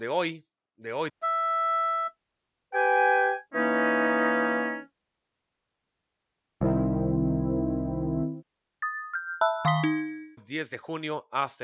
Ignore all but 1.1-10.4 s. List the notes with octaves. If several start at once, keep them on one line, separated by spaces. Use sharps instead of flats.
E5
G4 B4 G5 G#5
E3 A#3 C#4 D#4
C2 D#3 C4 E4
D#6 A6
F6 G6
E5 A5 B5 E6 F#6
D#3 F5 C6 D#6 B6 G7
D#4